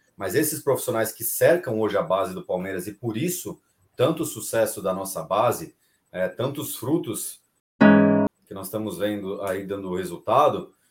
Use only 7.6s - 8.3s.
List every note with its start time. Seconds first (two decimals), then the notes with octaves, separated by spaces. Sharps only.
7.81 G#2 E3 C#4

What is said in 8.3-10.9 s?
que nós estamos vendo aí dando resultado,